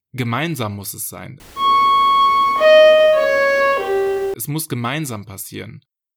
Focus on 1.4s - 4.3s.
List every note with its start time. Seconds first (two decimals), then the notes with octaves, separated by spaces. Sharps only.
1.58 C#6
2.57 D#5
3.15 C#5
3.79 G4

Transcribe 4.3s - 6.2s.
Es muss gemeinsam passieren.